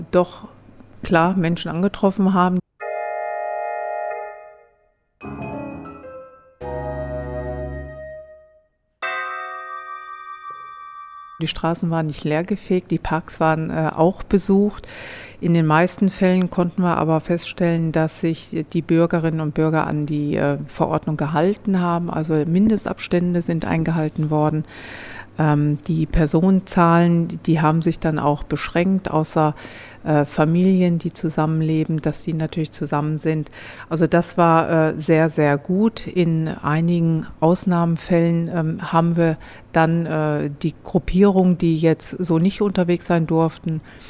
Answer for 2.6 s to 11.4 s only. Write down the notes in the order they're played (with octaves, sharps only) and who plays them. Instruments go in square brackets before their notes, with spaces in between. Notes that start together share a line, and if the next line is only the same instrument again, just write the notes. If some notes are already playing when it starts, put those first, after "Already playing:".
[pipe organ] G#4 A#4 D5 D#5 F5 G#5
[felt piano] C#2 G#3 G4 D6 D#7
E1 F3 G#4 E5 D#7
C#4 D#4 D5
E2
E6
C5
[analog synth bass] C#2 [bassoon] B2 [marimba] B4 G#5 A#5 [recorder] D#5
[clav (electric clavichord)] F#4 C5 E5 [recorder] D6 [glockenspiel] D#6 G6 A#6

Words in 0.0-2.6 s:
doch klar Menschen angetroffen haben.